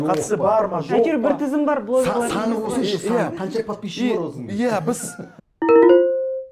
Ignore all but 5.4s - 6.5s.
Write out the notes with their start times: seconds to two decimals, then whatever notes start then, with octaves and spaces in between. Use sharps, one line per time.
5.62 E4
5.69 A#4
5.76 E4
5.82 F4
5.89 C5